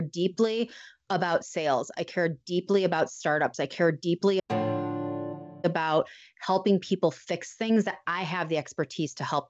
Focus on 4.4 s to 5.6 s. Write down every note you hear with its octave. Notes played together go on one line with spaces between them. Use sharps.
A2 D3 F3 D4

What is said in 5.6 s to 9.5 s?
about helping people fix things that I have the expertise to help